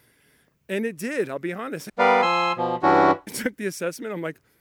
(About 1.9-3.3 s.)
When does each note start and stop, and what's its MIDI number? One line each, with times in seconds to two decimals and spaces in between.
1.99 2.22 55
1.99 2.22 59
1.99 2.22 70
1.99 2.22 71
1.99 2.22 74
1.99 2.22 77
2.22 2.52 53
2.22 2.52 80
2.22 2.52 84
2.22 2.52 88
2.57 2.76 47
2.57 2.76 53
2.83 3.11 43
2.83 3.11 52
2.83 3.11 61
2.83 3.11 62
2.83 3.11 64
2.83 3.11 66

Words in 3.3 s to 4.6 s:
I took the assessment. I'm like,